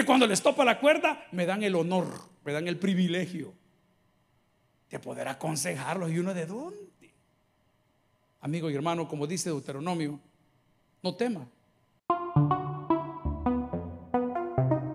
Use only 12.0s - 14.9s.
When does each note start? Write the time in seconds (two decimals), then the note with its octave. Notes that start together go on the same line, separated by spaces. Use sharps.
12.10 F4
12.36 D3
12.51 F#4
12.90 E4
13.25 D2
13.46 B3
13.73 F2
14.14 B3
14.35 F4
14.58 C3
14.71 D#4